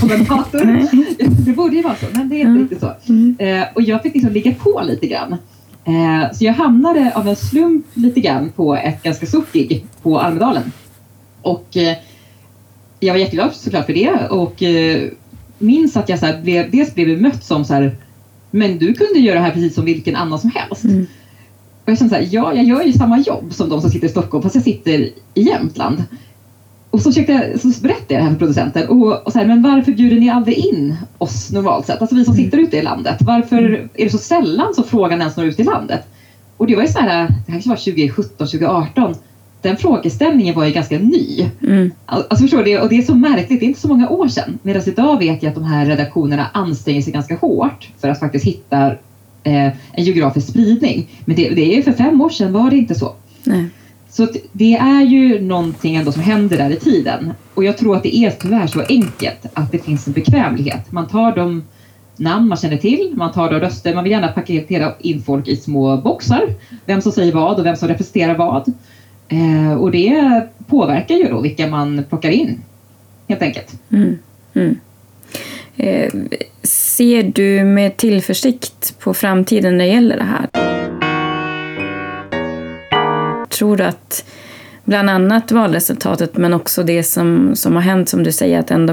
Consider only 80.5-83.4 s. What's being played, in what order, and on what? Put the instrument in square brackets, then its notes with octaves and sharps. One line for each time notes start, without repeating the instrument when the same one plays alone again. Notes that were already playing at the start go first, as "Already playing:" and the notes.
[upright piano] E2 G#2 F3 [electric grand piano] A#4 D#5 F5
[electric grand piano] D#3 [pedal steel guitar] F#4
[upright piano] G2 D#7
[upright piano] E2 A#6 [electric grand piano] C#5
[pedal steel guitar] D#3 B5 [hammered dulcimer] A#3 D4 [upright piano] G#4 F#5